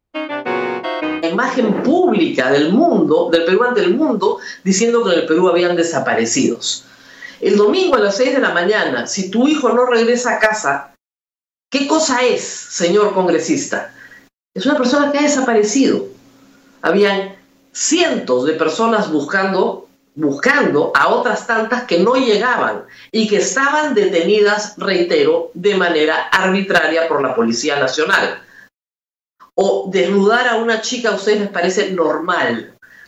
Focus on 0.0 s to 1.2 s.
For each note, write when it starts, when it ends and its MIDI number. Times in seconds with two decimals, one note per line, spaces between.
0.14 0.23 61
0.14 0.23 63
0.29 0.39 48
0.29 0.39 62
0.44 0.77 46
0.44 0.77 49
0.44 0.77 54
0.44 0.77 59
0.44 0.77 66
0.83 1.00 63
0.83 1.00 65
0.83 1.00 66
0.83 1.00 72
0.83 1.00 76
1.01 1.16 42
1.01 1.16 51
1.01 1.16 59
1.01 1.16 63